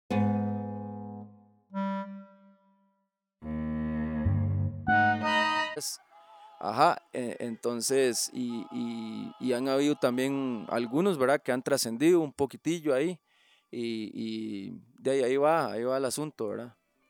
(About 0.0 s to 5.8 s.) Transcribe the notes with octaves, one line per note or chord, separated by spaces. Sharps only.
G#2 B3
G3
D#2
G2 D3
G#2 A3 D#4 F#5
D#4 D#5 A#5 B5